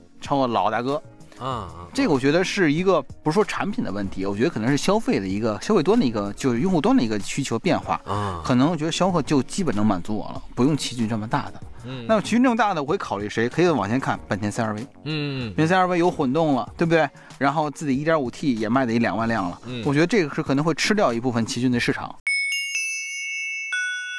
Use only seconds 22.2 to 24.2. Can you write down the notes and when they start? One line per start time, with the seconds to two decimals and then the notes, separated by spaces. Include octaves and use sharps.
22.27 C#7
22.52 F7
22.75 E7
23.73 F#6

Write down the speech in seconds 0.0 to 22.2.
超过老大哥。啊，这个我觉得是一个不是说产品的问题，我觉得可能是消费的一个消费端的一个就是用户端的一个需求变化啊。可能我觉得消费就基本能满足我了，不用奇骏这么大的。嗯，那么奇骏这么大的，我会考虑谁？可以往前看，本田 CR-V。嗯，本田 CR-V 有混动了，对不对？然后自己 1.5T 也卖得一两万辆了。嗯，我觉得这个是可能会吃掉一部分奇骏的市场。